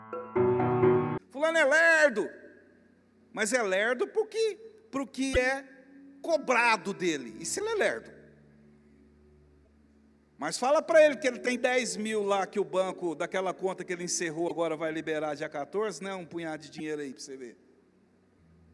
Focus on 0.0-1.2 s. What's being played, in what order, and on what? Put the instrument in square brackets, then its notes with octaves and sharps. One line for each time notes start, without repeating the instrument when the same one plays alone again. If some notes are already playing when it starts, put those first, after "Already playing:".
Already playing: [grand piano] A2
[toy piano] B4
[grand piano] G2 B2 [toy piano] F#4
[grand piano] B2 D#3 [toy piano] F#5
[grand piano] B2 D#3 [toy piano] F#4